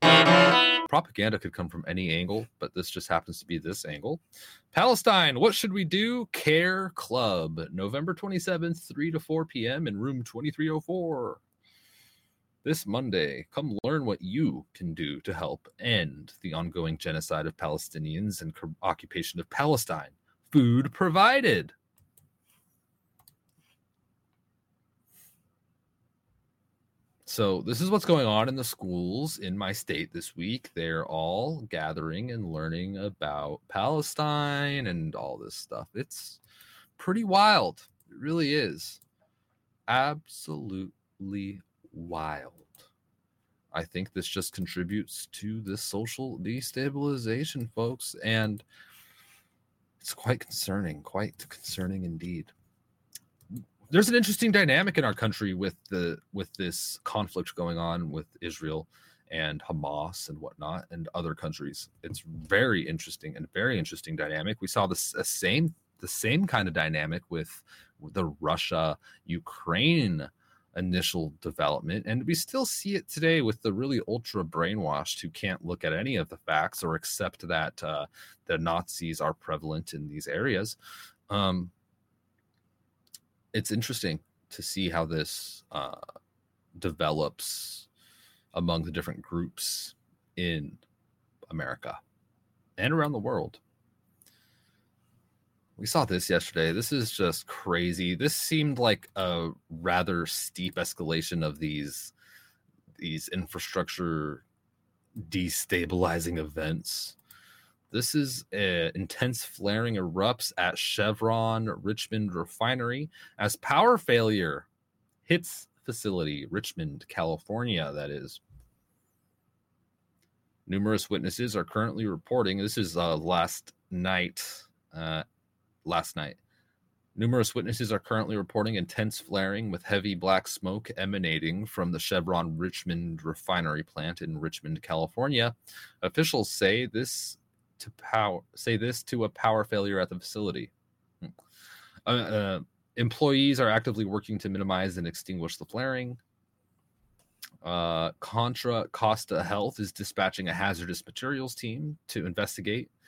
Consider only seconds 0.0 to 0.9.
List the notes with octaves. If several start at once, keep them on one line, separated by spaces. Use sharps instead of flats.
C3 D#3 E3
C#3 E3 F3
B3